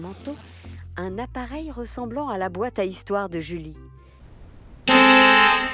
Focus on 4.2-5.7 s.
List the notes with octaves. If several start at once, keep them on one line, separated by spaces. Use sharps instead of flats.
G#3 C4 A4